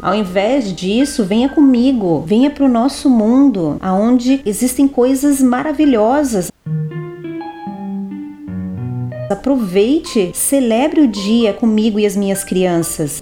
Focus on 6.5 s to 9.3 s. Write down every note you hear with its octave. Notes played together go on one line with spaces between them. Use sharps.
D#3
F4
E4
G#5
G3
D4
F#2
B2
D#5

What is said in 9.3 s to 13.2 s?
Aproveite, celebre o dia comigo e as minhas crianças.